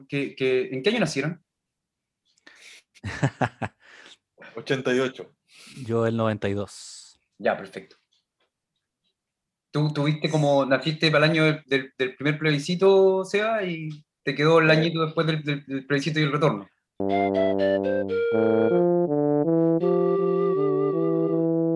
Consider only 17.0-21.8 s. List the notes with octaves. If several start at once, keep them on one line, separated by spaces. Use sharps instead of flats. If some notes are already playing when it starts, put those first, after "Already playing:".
Already playing: G2
F5
E5
D5
C5
A#4
A2
F3
D3
E3
F3 G4
F3
D3
E3
E3